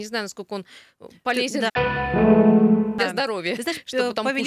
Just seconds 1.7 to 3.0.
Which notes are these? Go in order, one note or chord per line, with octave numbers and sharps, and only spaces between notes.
C#2 B4 F#5 A6
F3 G#3 A3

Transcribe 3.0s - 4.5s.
для здоровья. Ты знаешь, чтобы там кушать.